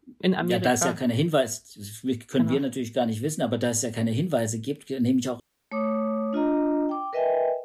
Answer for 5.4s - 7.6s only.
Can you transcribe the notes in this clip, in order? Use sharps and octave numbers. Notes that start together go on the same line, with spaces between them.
A3 C#5 D6 D#6
D4 F4 D#5 A#5
G5 D6
A#4 B4 D#5 E5 G5 G#5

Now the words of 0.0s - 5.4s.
in Amerika. Ja, da es ja keine Hinweise, können genau. wir natürlich gar nicht wissen, aber da es ja keine Hinweise gibt, nehme ich auch